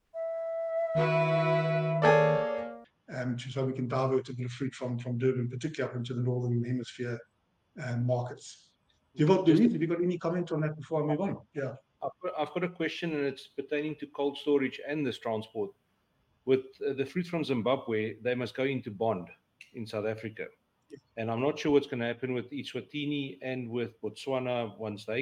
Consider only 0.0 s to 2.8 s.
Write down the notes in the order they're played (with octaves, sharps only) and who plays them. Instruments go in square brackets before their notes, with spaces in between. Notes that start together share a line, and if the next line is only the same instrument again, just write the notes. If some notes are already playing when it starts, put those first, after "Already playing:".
[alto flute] E5
[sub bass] D#3 [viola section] E4 F#4 B4
[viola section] A#3 [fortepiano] G#4 A4 D5 [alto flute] C#5